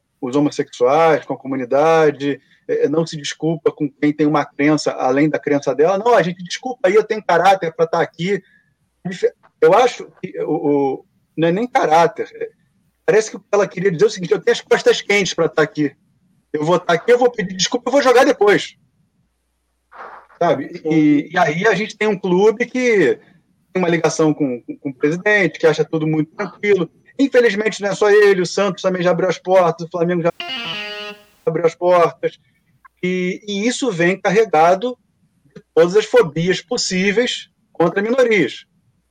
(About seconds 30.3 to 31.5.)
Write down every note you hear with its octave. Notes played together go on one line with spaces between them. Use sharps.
F4
C4
A#3
E3
G#3